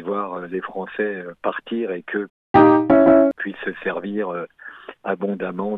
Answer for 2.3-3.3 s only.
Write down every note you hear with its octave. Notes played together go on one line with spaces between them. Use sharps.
A#2 D#4 G4
C#4 E4
C#4 E4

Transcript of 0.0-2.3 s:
voir euh, les Français euh, partir et que